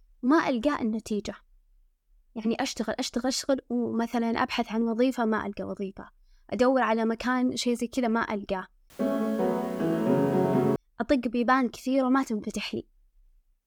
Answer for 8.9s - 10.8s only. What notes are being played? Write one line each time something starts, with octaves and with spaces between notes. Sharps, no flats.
A3 C#4
F#3 B3
E3 A3
C#3 F#3
F#3
A3
C#3 F#3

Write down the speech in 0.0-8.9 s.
وما ألقى النتيجة. يعني أشتغل أشتغل أشتغل ومثلا أبحث عن وظيفة ما ألقى وظيفة. أدور على مكان شيء زي كذا ما ألقاه